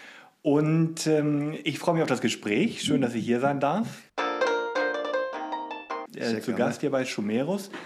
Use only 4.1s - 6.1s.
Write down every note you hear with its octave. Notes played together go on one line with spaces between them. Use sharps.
D3 F3 A#3 A4
C5
A#4
D3 F3 A#3 C5
D5
D5
C5
C3 D#3 A#3
A#5
A5
C3 D#3 A#3 C6